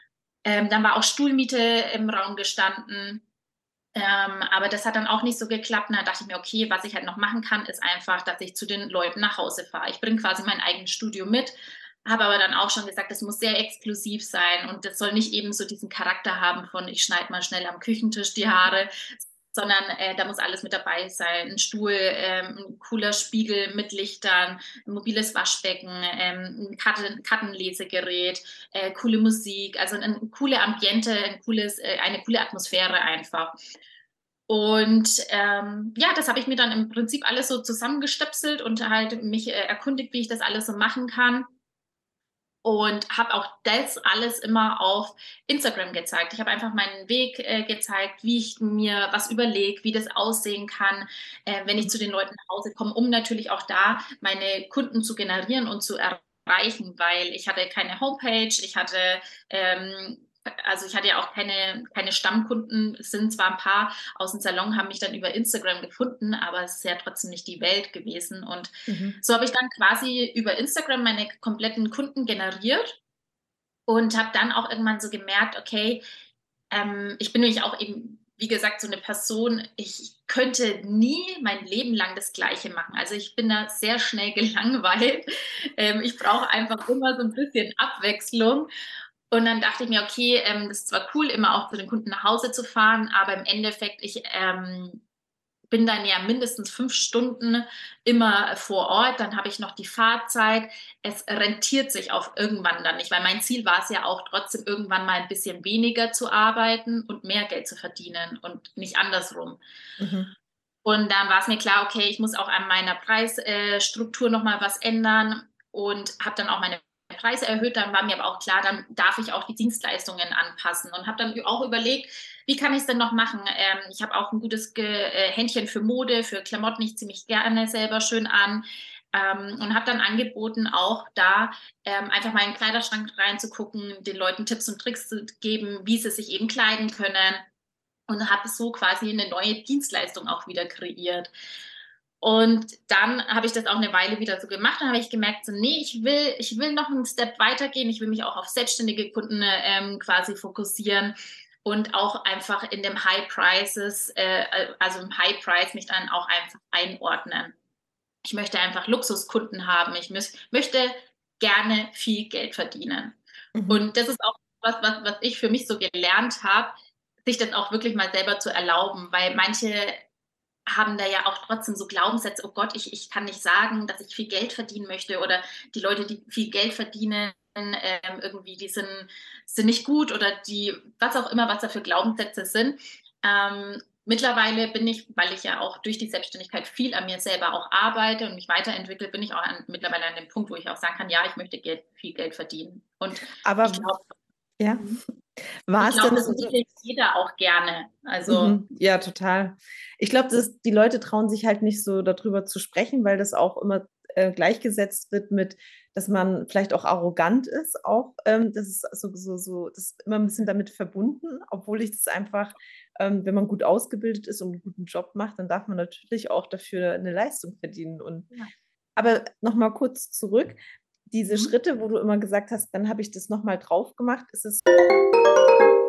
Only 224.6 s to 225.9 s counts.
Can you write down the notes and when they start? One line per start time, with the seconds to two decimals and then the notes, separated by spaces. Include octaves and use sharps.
224.66 F4 C5 D#5
224.78 F4 F5
224.90 G4 G5
225.13 A#4 A#5
225.25 D5 D6
225.36 C5 C6
225.48 A#4 A#5
225.60 D4 G4 A#4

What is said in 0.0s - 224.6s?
Ähm, dann war auch Stuhlmiete im Raum gestanden. Ähm, aber das hat dann auch nicht so geklappt. Und da dachte ich mir, okay, was ich halt noch machen kann, ist einfach, dass ich zu den Leuten nach Hause fahre. Ich bringe quasi mein eigenes Studio mit, habe aber dann auch schon gesagt, das muss sehr exklusiv sein und das soll nicht eben so diesen Charakter haben von, ich schneide mal schnell am Küchentisch die Haare, sondern äh, da muss alles mit dabei sein. Ein Stuhl, ähm, ein cooler Spiegel mit Lichtern, ein mobiles Waschbecken, ähm, ein Karten Kartenlesegerät, äh, coole Musik, also ein, ein coole Ambiente, ein cooles, äh, eine coole Atmosphäre einfach. Und ähm, ja, das habe ich mir dann im Prinzip alles so zusammengestöpselt und halt mich äh, erkundigt, wie ich das alles so machen kann und habe auch das alles immer auf Instagram gezeigt. Ich habe einfach meinen Weg äh, gezeigt, wie ich mir was überlege, wie das aussehen kann, äh, wenn ich zu den Leuten nach Hause komme, um natürlich auch da meine Kunden zu generieren und zu erreichen, weil ich hatte keine Homepage, ich hatte ähm, also ich hatte ja auch keine, keine Stammkunden, es sind zwar ein paar aus dem Salon, haben mich dann über Instagram gefunden, aber es ist ja trotzdem nicht die Welt gewesen. Und mhm. so habe ich dann quasi über Instagram meine kompletten Kunden generiert und habe dann auch irgendwann so gemerkt, okay, ähm, ich bin nämlich auch eben, wie gesagt, so eine Person, ich könnte nie mein Leben lang das Gleiche machen. Also ich bin da sehr schnell gelangweilt. Ähm, ich brauche einfach immer so ein bisschen Abwechslung. Und dann dachte ich mir, okay, ähm, das ist zwar cool, immer auch zu den Kunden nach Hause zu fahren, aber im Endeffekt, ich ähm, bin dann ja mindestens fünf Stunden immer vor Ort, dann habe ich noch die Fahrzeit. Es rentiert sich auch irgendwann dann nicht, weil mein Ziel war es ja auch trotzdem irgendwann mal ein bisschen weniger zu arbeiten und mehr Geld zu verdienen und nicht andersrum. Mhm. Und dann war es mir klar, okay, ich muss auch an meiner Preisstruktur nochmal was ändern und habe dann auch meine Preise erhöht, dann war mir aber auch klar, dann darf ich auch die Dienstleistungen anpassen und habe dann auch überlegt, wie kann ich es denn noch machen? Ähm, ich habe auch ein gutes Ge äh, Händchen für Mode, für Klamotten, ich ziemlich gerne selber schön an. Ähm, und habe dann angeboten, auch da ähm, einfach mal in den Kleiderschrank reinzugucken, den Leuten Tipps und Tricks zu geben, wie sie sich eben kleiden können. Und habe so quasi eine neue Dienstleistung auch wieder kreiert. Und dann habe ich das auch eine Weile wieder so gemacht. Dann habe ich gemerkt, so, nee, ich will, ich will noch einen Step weitergehen. Ich will mich auch auf selbstständige Kunden ähm, quasi fokussieren und auch einfach in dem High Prices, äh, also im High Price mich dann auch einfach einordnen. Ich möchte einfach Luxuskunden haben. Ich muss, möchte gerne viel Geld verdienen. Mhm. Und das ist auch was, was, was ich für mich so gelernt habe, sich das auch wirklich mal selber zu erlauben, weil manche haben da ja auch trotzdem so Glaubenssätze, oh Gott, ich, ich kann nicht sagen, dass ich viel Geld verdienen möchte oder die Leute, die viel Geld verdienen, ähm, irgendwie, die sind, sind nicht gut oder die, was auch immer, was da für Glaubenssätze sind. Ähm, mittlerweile bin ich, weil ich ja auch durch die Selbstständigkeit viel an mir selber auch arbeite und mich weiterentwickle, bin ich auch an, mittlerweile an dem Punkt, wo ich auch sagen kann, ja, ich möchte Geld, viel Geld verdienen. Und Aber ich glaube, ja. War es denn das so? jeder auch gerne. Also mhm. ja, total. Ich glaube, die Leute trauen sich halt nicht so darüber zu sprechen, weil das auch immer äh, gleichgesetzt wird mit, dass man vielleicht auch arrogant ist. Auch ähm, das ist so, so, so, das ist immer ein bisschen damit verbunden, obwohl ich das einfach, ähm, wenn man gut ausgebildet ist und einen guten Job macht, dann darf man natürlich auch dafür eine Leistung verdienen. Und ja. aber nochmal kurz zurück diese mhm. Schritte, wo du immer gesagt hast, dann habe ich das nochmal drauf gemacht, ist es